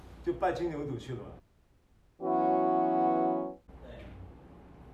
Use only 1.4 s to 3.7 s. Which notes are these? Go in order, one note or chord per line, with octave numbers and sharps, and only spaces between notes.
E3 F#3 B3 C#4 E4 F#4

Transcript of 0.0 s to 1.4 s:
就拜金牛犊去了嘛。